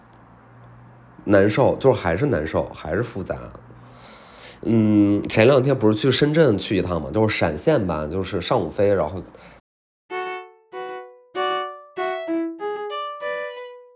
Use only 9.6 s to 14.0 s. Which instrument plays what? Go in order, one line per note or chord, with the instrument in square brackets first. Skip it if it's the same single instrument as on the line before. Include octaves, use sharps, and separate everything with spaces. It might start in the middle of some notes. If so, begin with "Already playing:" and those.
[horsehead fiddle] F#4 [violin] A4
[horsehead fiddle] F#4 [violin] B4
[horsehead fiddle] F#4 [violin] D5
[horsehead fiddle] F#4 [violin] E5
[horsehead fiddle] E4
G#4
[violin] D5
[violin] B4 [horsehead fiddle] D5